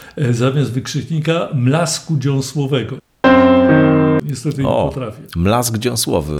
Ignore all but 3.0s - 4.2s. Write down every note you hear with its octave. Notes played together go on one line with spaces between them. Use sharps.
F#2 C4 C5
D#3